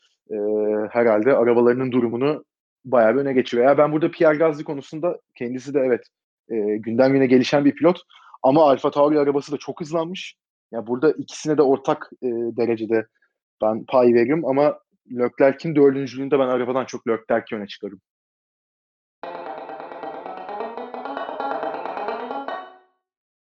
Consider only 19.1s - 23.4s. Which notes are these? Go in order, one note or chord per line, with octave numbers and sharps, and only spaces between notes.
F3
F3
D#3
F3
D#3
F3
F3
D#3
F3
F#3
F#3
G#3
A#3
B3
B3
C#4
F#4
D#4
C#4
D#3
D#3
F3
F#3
G#3
A#3
B3
C#4
F#4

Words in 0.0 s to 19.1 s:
e, herhalde arabalarının durumunu bayağı bir öne geçiriyor. Ya ben burada Pierre Gasly konusunda kendisi de evet e, günden güne gelişen bir pilot ama Alfa Tauri arabası da çok hızlanmış. Ya yani burada ikisine de ortak e, derecede ben pay veririm ama Leclerc'in dördüncülüğünde ben arabadan çok Leclerc'i öne çıkarım.